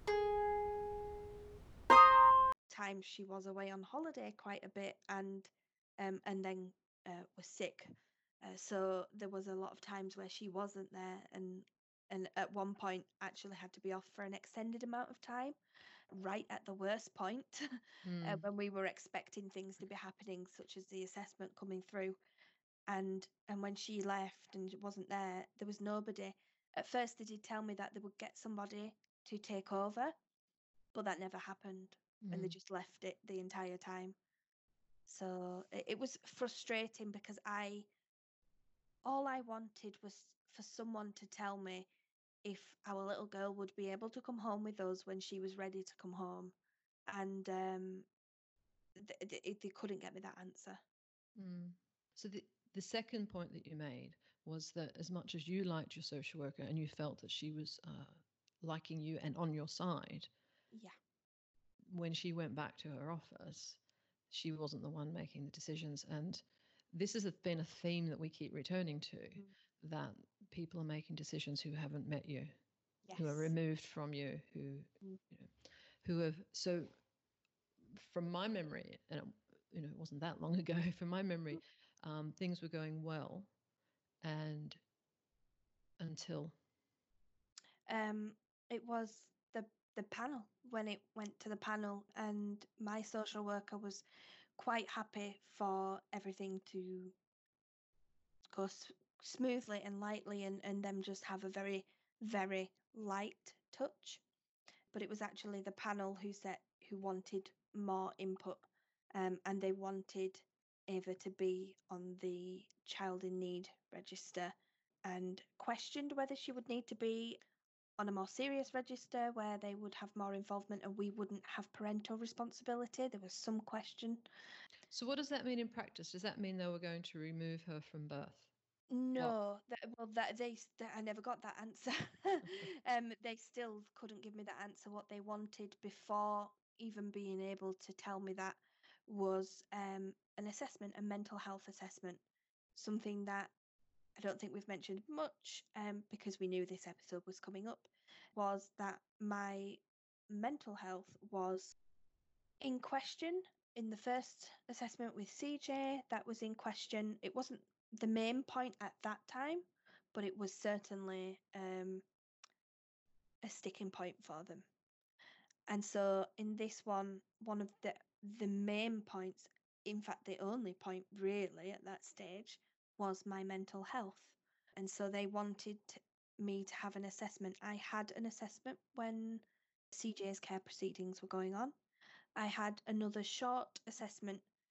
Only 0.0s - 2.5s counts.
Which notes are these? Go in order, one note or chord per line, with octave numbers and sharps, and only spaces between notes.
G#4
C5 A#5 C6 D#6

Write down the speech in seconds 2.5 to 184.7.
time, she was away on holiday quite a bit, and um, and then uh, was sick Uh, so there was a lot of times where she wasn't there, and and at one point actually had to be off for an extended amount of time, right at the worst point Mm. uh, when we were expecting things to be happening, such as the assessment coming through. And and when she left and wasn't there, there was nobody. At first, they did tell me that they would get somebody to take over, but that never happened, and they Mm. just left it the entire time. So it, it was frustrating because I, all I wanted was for someone to tell me if our little girl would be able to come home with us when she was ready to come home, and um, th- th- they couldn't get me that answer. Mm. So the the second point that you made was that as much as you liked your social worker and you felt that she was uh, liking you and on your side, Yeah. when she went back to her office, she wasn't the one making the decisions. And this has been a theme that we keep returning to Mm. That people are making decisions who haven't met you, Yes. who are removed from you, who, Mm. you know, who have. So, from my memory, and it, you know, it wasn't that long ago, from my memory, um, things were going well, and until Um, it was the the panel when it went to the panel, and my social worker was quite happy for everything to go s- smoothly and lightly, and and them just have a very very light touch. But it was actually the panel who said who wanted more input, um, and they wanted Ava to be on the child in need register, and questioned whether she would need to be on a more serious register where they would have more involvement and we wouldn't have parental responsibility. There was some question. So, what does that mean in practice? Does that mean they were going to remove her from birth? No, that, well, that they that I never got that answer. um, they still couldn't give me that answer. What they wanted before even being able to tell me that was um, an assessment, a mental health assessment, something that I don't think we've mentioned much um, because we knew this episode was coming up. Was that my mental health was in question in the first assessment with CJ? That was in question. It wasn't the main point at that time, but it was certainly um, a sticking point for them. And so in this one, one of the the main points, in fact, the only point really at that stage, was my mental health. And so they wanted me to have an assessment. I had an assessment when CJ's care proceedings were going on. I had another short assessment,